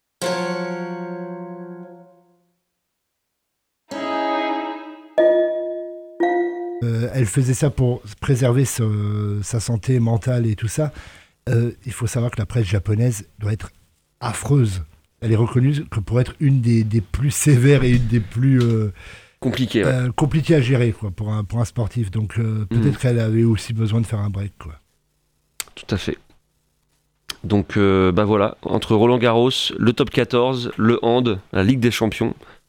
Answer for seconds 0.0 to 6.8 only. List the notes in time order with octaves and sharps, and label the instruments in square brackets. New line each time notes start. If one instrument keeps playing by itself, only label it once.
[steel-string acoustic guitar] F3 F#3 C#5
[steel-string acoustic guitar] C#4 [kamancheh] D#4 [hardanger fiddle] E4 G#4
[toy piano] F4 D#5
F4 F5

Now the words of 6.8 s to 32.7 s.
elle faisait ça pour préserver ce- sa santé mentale et tout ça, il faut savoir que la presse japonaise doit être affreuse. Elle est reconnue que pour être une des, des plus sévères et une des plus euh, ouais. euh, compliquées à gérer quoi, pour, un, pour un sportif. Donc euh, peut-être Mhm. qu'elle avait aussi besoin de faire un break. Quoi. Tout à fait. Donc, bah voilà, entre Roland Garros, le top 14, le hand, la Ligue des Champions,